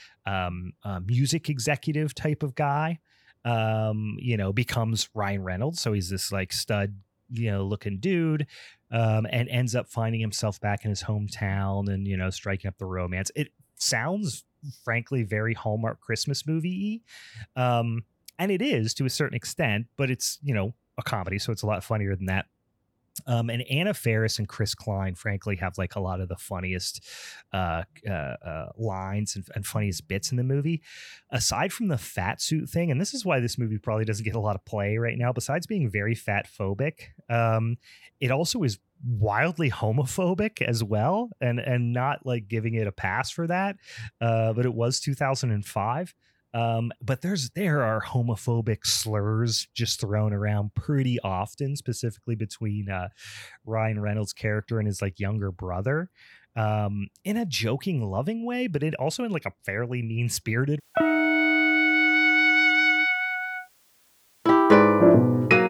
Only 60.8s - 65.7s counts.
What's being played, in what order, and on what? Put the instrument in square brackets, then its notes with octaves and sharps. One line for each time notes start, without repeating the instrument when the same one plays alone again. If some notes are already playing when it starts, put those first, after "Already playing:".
[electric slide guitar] D#4 E5 [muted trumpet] F#5
[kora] E4 G4
G#2 B4 D5
[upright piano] F3 D4 E4
B2
[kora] F#3 A#3 [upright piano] D#7